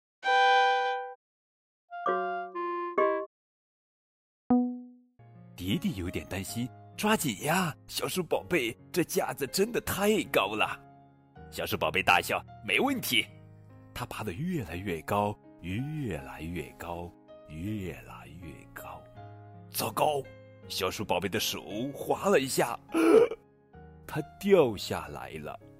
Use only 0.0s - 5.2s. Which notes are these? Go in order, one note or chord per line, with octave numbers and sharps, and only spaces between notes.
B4 G5
F5
F#4 C#5 F5 D6
F4
E4 G4 D#5 C6
B3